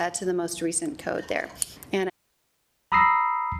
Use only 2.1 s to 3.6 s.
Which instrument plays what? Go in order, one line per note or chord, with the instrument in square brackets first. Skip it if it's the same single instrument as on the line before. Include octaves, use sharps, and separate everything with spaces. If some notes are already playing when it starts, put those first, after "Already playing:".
[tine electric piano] A#5 B5 D#6 E6 A#6 C7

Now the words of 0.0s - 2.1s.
uh, to the most recent code there. And